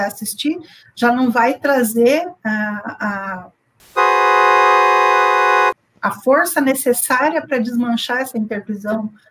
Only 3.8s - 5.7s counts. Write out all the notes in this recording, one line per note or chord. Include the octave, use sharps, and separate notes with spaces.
F#4 G#4 B4 C5 D#6